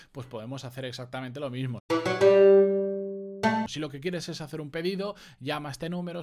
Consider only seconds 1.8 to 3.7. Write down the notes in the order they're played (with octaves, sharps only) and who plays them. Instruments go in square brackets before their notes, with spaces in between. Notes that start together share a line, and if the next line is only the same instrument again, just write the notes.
[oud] E3
F#3
G3
A3